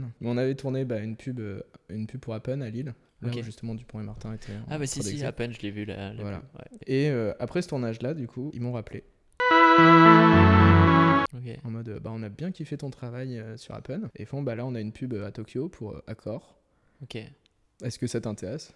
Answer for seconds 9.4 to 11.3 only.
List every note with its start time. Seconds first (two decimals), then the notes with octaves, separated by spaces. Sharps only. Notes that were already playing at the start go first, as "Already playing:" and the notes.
Already playing: B4
9.51 E4
9.78 E3
10.06 A3
10.33 F#2
10.60 E3
10.87 C#4